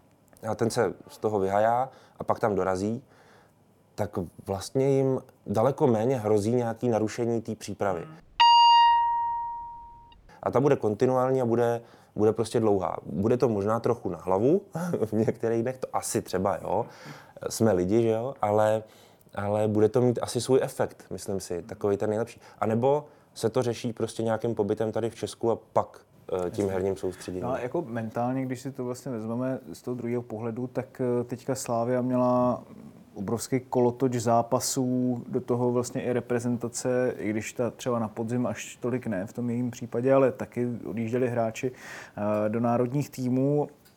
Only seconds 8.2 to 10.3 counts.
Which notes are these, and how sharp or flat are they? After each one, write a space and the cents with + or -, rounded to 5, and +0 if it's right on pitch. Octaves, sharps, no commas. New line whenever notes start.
A#5 +15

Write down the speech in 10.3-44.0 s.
A ta bude kontinuální a bude, bude prostě dlouhá. Bude to možná trochu na hlavu, v některých dnech to asi třeba, jo, jsme lidi, že jo, ale, ale bude to mít asi svůj efekt, myslím si, takový ten nejlepší. A nebo se to řeší prostě nějakým pobytem tady v Česku a pak eh, tím herním soustředěním. No jako mentálně, když si to vlastně vezmeme z toho druhého pohledu, tak eh, teďka Slávia měla obrovský kolotoč zápasů, do toho vlastně i reprezentace, i když ta třeba na podzim až tolik ne v tom jejím případě, ale taky odjížděli hráči eh, do národních týmů.